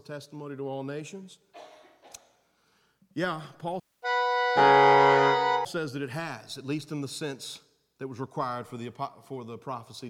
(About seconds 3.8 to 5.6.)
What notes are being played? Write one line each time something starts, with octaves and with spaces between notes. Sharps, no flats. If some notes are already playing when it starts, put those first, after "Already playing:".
B4 F#5 B5
C#3 A#4 G#5